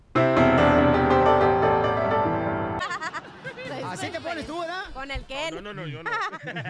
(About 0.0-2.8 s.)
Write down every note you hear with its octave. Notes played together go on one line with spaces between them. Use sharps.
C3 C4 E4
E1 C4 E4
E2 D4
C3 D4
D4 G4
E2
G4 C5
E1
A4 D5
A1 G4 C5
A1 A4 D5
A1 D5
E5
G2
A4 D5
E3
G2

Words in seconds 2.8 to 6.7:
Así te pones tú, ¿verdad? Con el Ken. No, no, no, yo no.